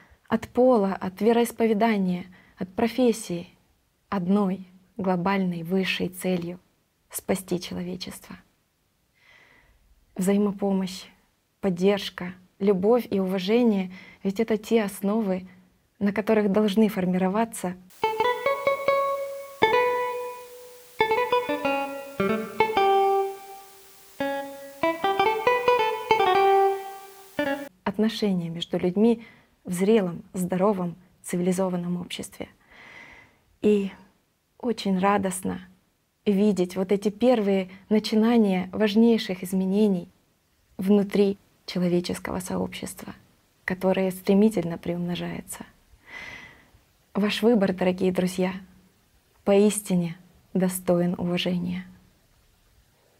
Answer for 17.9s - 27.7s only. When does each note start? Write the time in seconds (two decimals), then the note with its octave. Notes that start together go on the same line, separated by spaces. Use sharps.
18.04 A4
18.20 A4
18.24 B4
18.46 C#5
18.67 C#5
18.88 C#5
19.63 A4
19.73 B4
21.01 A4
21.11 A4
21.17 B4
21.32 B4
21.49 D4
21.65 C#4
22.20 G3
22.29 A3
22.60 A4
22.77 G4
24.20 C#4
24.83 E4
25.04 G4
25.20 G4
25.26 A4
25.47 B4
25.68 B4
25.79 A4
26.11 A4
26.20 G4
26.26 F#4
26.35 G4
27.39 D4
27.46 C#4